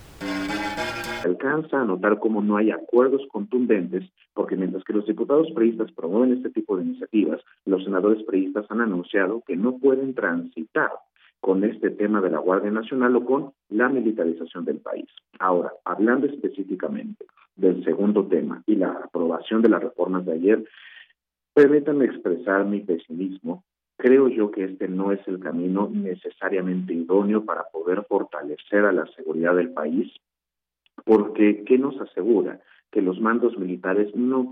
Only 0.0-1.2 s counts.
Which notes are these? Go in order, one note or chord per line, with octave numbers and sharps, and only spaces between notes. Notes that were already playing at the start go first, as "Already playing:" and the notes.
F#2
G2
A2
A2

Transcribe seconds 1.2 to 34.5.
alcanza a notar cómo no hay acuerdos contundentes, porque mientras que los diputados priistas promueven este tipo de iniciativas, los senadores priistas han anunciado que no pueden transitar con este tema de la Guardia Nacional o con la militarización del país. Ahora, hablando específicamente del segundo tema y la aprobación de las reformas de ayer, permítanme expresar mi pesimismo Creo yo que este no es el camino necesariamente idóneo para poder fortalecer a la seguridad del país, porque ¿qué nos asegura? Que los mandos militares no